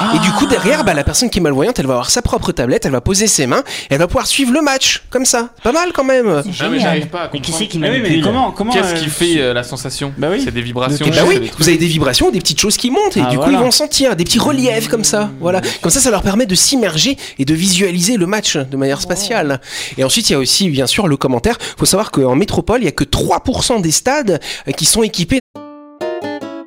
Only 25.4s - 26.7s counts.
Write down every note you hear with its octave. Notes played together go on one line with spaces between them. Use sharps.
D4
F4 F#4 A#4 D#5 F5
D4 G#4
C#4 E4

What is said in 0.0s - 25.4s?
Et du coup derrière, bah, la personne qui est malvoyante, elle va avoir sa propre tablette, elle va poser ses mains, et elle va pouvoir suivre le match comme ça. C'est Pas mal quand même. Ah, mais j'arrive pas à Mais qui comprendre. c'est qui oui, mais manipule comment, comment Qu'est-ce euh, qui fait euh, la sensation Bah oui. C'est des vibrations. De- Bah oui, vous avez des vibrations, des petites choses qui montent et Ah, du coup voilà. ils vont sentir des petits reliefs comme ça. Voilà, comme ça ça leur permet de s'immerger et de visualiser le match de manière spatiale. Et ensuite il y a aussi bien sûr le commentaire. Faut savoir qu'en métropole il y a que 3% des stades euh, qui sont équipés